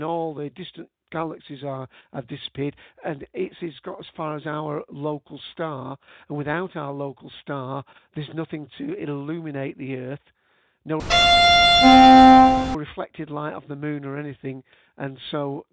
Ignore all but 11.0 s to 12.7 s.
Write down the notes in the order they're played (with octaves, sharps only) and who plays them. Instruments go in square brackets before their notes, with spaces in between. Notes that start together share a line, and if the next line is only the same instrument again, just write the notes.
[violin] F5
[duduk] C4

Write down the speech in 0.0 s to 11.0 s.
all the distant galaxies are have disappeared, and it's, it's got as far as our local star, and without our local star, there's nothing to illuminate the Earth. no